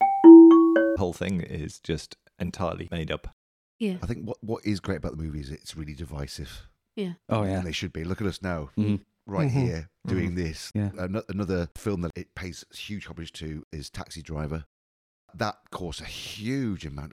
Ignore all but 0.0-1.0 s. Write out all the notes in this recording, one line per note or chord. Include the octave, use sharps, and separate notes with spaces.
G5
E4
C#6
C#5